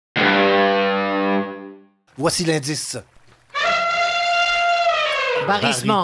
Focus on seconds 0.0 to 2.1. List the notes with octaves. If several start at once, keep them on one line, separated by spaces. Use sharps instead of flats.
D2 G2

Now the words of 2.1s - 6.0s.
Voici l'indice. Barrissement.